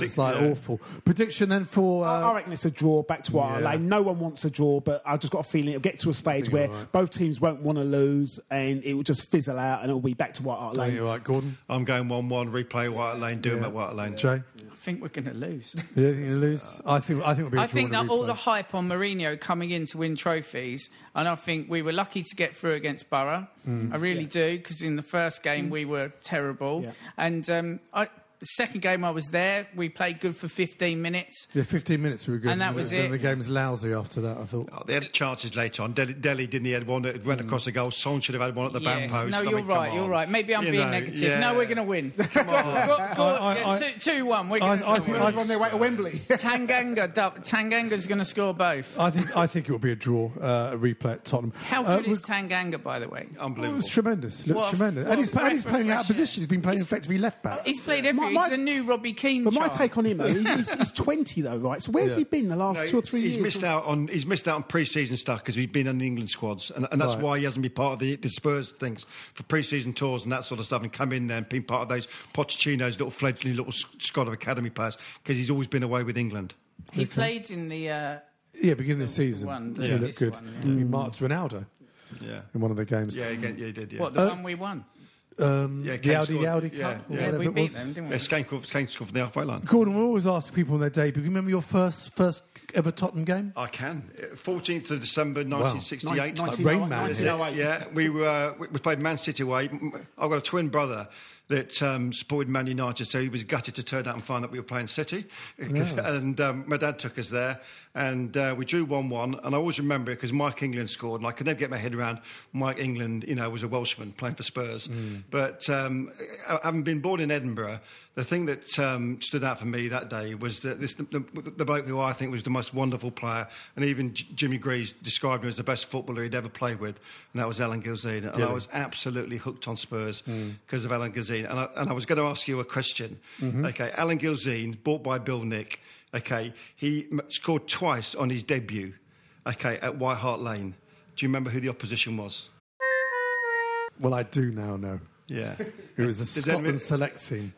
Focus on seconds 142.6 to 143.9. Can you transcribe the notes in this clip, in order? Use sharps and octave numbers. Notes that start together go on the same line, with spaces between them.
C5 A#6
A6
A#6
B4
A#4